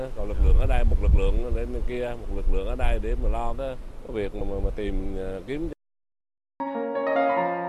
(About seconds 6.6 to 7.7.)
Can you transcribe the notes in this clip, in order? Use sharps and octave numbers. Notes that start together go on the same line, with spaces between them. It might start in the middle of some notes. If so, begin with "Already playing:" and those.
Already playing: C#4 A#5
A#3
C#4 C#5
D#5
C#4 F5
B5
F3 A#5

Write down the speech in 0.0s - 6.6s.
Còn lực lượng ở đây một lực lượng lên kia một lực lượng ở đây để mà lo cái, việc mà, mà, mà tìm ờ, kiếm